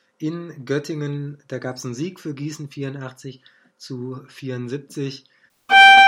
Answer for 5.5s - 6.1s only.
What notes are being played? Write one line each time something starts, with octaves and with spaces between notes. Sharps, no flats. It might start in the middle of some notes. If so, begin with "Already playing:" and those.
G5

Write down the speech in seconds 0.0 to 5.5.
in Göttingen. Da gab es einen Sieg für Gießen 84 zu 74.